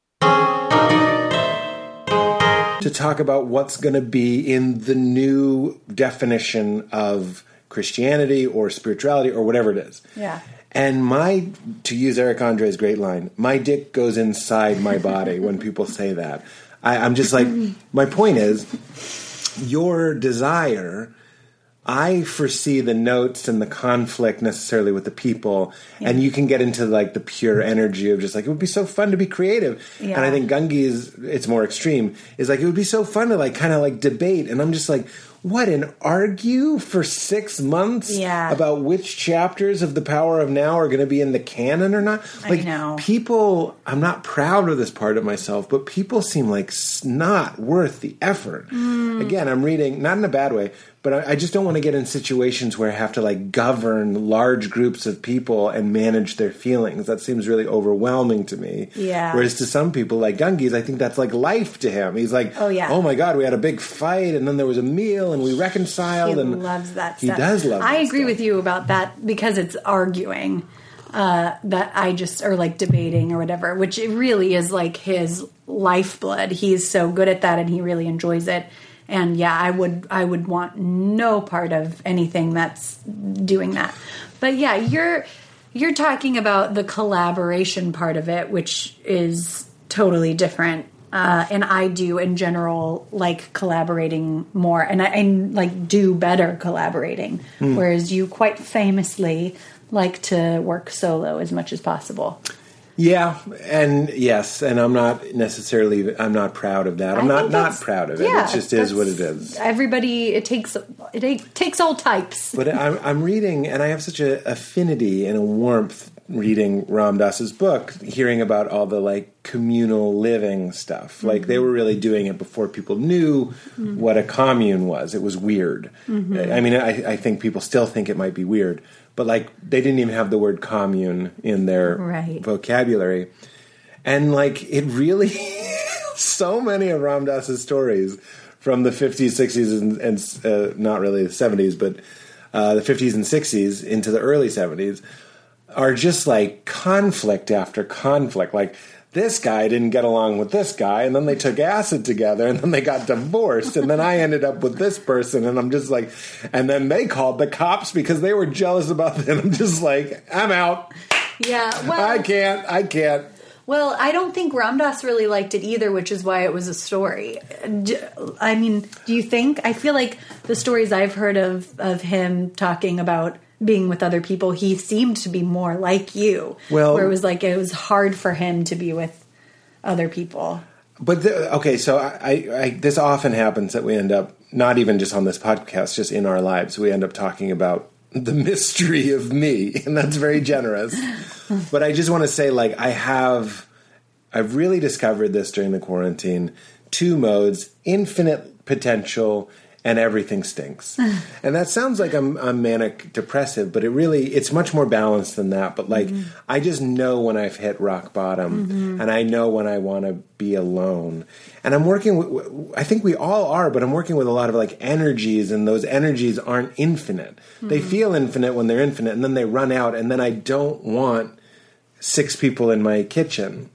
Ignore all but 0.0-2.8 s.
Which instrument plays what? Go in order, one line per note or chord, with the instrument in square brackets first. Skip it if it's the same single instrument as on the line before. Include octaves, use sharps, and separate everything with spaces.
[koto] C4 C#4 G#4
B2 A#3 D4 D#4
D#4 D5
C5 E5
G#3 C5
G#4 A#4 C5 D#5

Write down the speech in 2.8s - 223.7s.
to talk about what's going to be in the new definition of Christianity or spirituality or whatever it is. Yeah. And my, to use Eric Andre's great line, my dick goes inside my body when people say that. I, I'm just like, my point is, your desire I foresee the notes and the conflict necessarily with the people, yeah. and you can get into like the pure energy of just like it would be so fun to be creative. Yeah. And I think Gungi is it's more extreme. Is like it would be so fun to like kind of like debate, and I'm just like, what and argue for six months yeah. about which chapters of the power of now are going to be in the canon or not like know. people i'm not proud of this part of myself but people seem like not worth the effort mm. again i'm reading not in a bad way but I, I, just don't want to get in situations where I have to like govern large groups of people and manage their feelings. That seems really overwhelming to me. Yeah. Whereas to some people like Gungi's, I think that's like life to him. He's like, oh yeah, oh my god, we had a big fight and then there was a meal and we reconciled. He and loves that. He stuff. does love. I agree stuff. with you about that because it's arguing. Uh, that I just or like debating or whatever, which it really is like his lifeblood. He's so good at that and he really enjoys it and yeah i would i would want no part of anything that's doing that but yeah you're you're talking about the collaboration part of it which is totally different uh, and I do in general like collaborating more, and I, I like do better collaborating. Mm. Whereas you quite famously like to work solo as much as possible. Yeah, and yes, and I'm not necessarily I'm not proud of that. I'm not not proud of it. Yeah, it just is what it is. Everybody, it takes it takes all types. But I'm, I'm reading, and I have such an affinity and a warmth reading Ram Dass's book, hearing about all the like communal living stuff. Like mm-hmm. they were really doing it before people knew mm-hmm. what a commune was. It was weird. Mm-hmm. I mean, I, I think people still think it might be weird but like they didn't even have the word commune in their right. vocabulary. And like it really, so many of Ram Dass's stories from the 50s, 60s, and, and uh, not really the 70s, but uh, the 50s and 60s into the early 70s are just like conflict after conflict. Like this guy didn't get along with this guy, and then they took acid together, and then they got divorced, and then I ended up with this person, and I'm just like, and then they called the cops because they were jealous about them. I'm just like, I'm out. Yeah, well, I can't. I can't. Well, I don't think Ram Dass really liked it either, which is why it was a story. I mean, do you think? I feel like the stories I've heard of of him talking about being with other people, he seemed to be more like you. Well, where it was like it was hard for him to be with other people. But the, okay, so I, I, this often happens that we end up not even just on this podcast, just in our lives, we end up talking about the mystery of me, and that's very generous. but I just want to say, like, I have, I've really discovered this during the quarantine: two modes, infinite potential and everything stinks. and that sounds like I'm, I'm, manic depressive, but it really it's much more balanced than that. But like mm-hmm. I just know when I've hit rock bottom, mm-hmm. and I know when I want to be alone. And I'm working with I think we all are, but I'm working with a lot of like energies, and those energies aren't infinite. Mm-hmm. They feel infinite when they're infinite, and then they run out, and then I don't want six people in my kitchen.